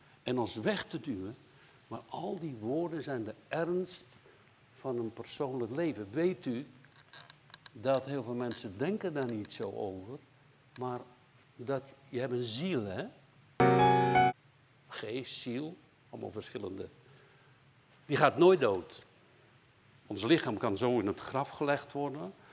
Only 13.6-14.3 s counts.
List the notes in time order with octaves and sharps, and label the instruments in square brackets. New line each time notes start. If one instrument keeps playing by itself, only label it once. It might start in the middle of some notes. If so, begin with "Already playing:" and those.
Already playing: [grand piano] C3 F#3 A#3 F#5
G#5
F#5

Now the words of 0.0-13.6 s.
en ons weg te duwen, maar al die woorden zijn de ernst van een persoonlijk leven. Weet u dat heel veel mensen denken daar niet zo over, maar dat je hebt een ziel, hè?